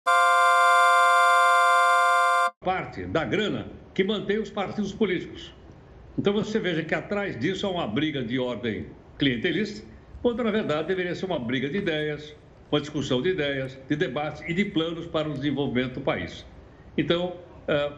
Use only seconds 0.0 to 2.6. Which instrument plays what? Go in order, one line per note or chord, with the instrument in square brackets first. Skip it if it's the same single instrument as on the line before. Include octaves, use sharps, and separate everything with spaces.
[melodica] C5 F5 D6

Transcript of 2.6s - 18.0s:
parte da grana que mantém os partidos políticos. Então, você veja que atrás disso há uma briga de ordem clientelista quando na verdade deveria ser uma briga de ideias, uma discussão de ideias, de debates e de planos para o desenvolvimento do país. Então, eh,